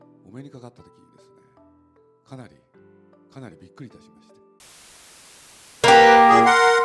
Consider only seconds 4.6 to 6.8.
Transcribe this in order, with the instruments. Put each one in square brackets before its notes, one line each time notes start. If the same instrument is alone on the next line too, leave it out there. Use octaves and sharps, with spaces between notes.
[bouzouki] A#3 G4 [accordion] B4
[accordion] A#2 G#4
A#4 F#5 C6